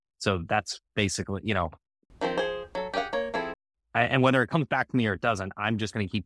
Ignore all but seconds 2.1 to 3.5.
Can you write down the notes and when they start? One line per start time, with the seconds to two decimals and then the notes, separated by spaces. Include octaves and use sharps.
2.21 D#3 F3 C4 C5
2.38 F3 G#4 C5
2.75 F#3 A4
2.94 G4 G#4 D5 F5 F#5
3.13 A#3 C#5
3.34 F3 C4 E4 G#4 A4